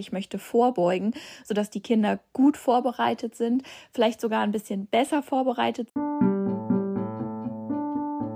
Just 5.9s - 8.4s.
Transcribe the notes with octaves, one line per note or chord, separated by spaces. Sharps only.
D4
G3
A2
G3
A2
A2
A2
D4
D4
A2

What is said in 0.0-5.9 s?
ich möchte vorbeugen, sodass die Kinder gut vorbereitet sind, vielleicht sogar ein bisschen besser vorbereitet